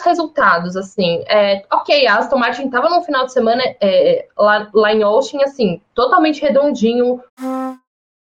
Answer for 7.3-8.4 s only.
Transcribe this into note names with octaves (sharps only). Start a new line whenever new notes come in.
C4